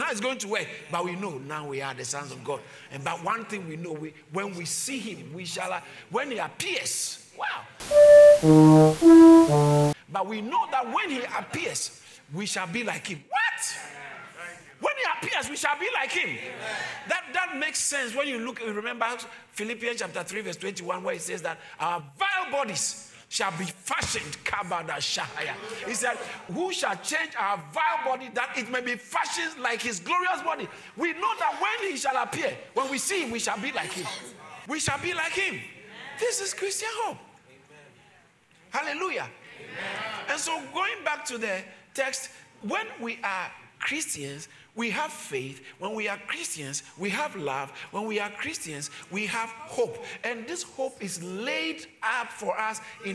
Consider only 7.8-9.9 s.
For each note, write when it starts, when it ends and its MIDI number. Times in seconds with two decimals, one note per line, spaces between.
7.91 8.30 74
8.44 8.87 51
9.03 9.40 64
9.48 9.88 50